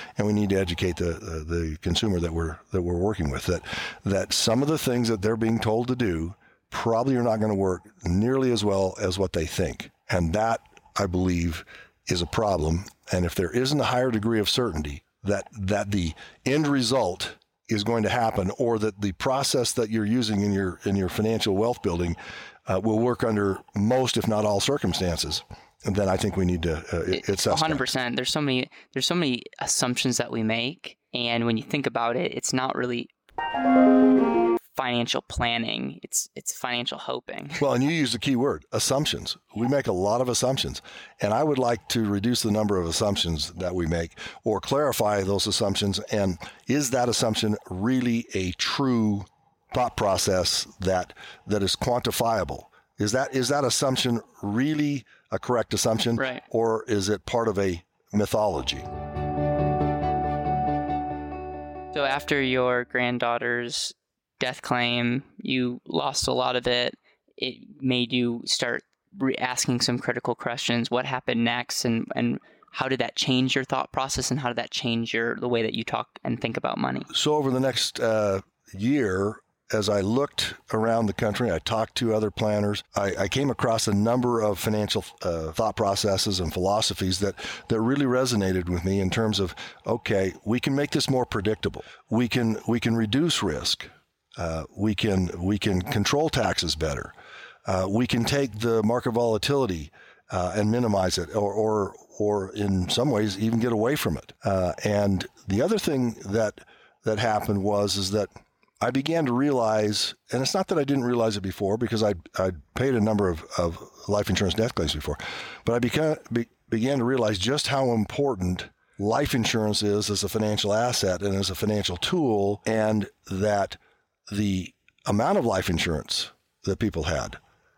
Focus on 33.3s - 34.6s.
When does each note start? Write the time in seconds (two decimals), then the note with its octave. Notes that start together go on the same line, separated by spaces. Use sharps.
33.38 G5 A#5
33.54 C4 F5 G#5
33.65 C#5 F5
33.76 C5 D#5
33.86 G#4
34.02 G#4
34.18 A#3 G4
34.34 F4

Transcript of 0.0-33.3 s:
and we need to educate the, the, the consumer that we're, that we're working with that, that some of the things that they're being told to do probably are not going to work nearly as well as what they think. And that, I believe, is a problem. And if there isn't a higher degree of certainty that, that the end result is going to happen or that the process that you're using in your in your financial wealth building uh, will work under most if not all circumstances and then I think we need to uh, it's 100% there's so many there's so many assumptions that we make and when you think about it it's not really